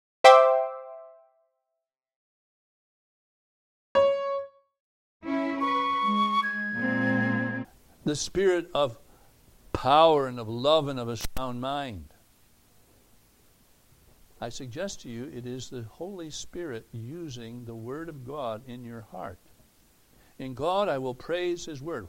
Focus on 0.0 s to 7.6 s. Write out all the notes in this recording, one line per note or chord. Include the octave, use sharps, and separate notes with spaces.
C5 E5 G5 C6 D6 E6
C#5
C#4 E4
B4 C#6
G#3
G#6
A#2 G#3 C4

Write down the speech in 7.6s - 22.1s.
the spirit of power and of love and of a sound mind? I suggest to you it is the Holy Spirit using the Word of God in your heart. In God I will praise His Word.